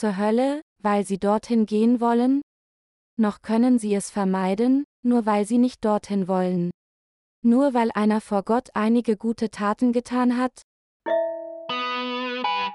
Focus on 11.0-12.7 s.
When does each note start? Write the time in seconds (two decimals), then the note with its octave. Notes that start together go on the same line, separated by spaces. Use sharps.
11.06 E4 D#5 E5
11.70 B3
12.44 G3 B4 G#5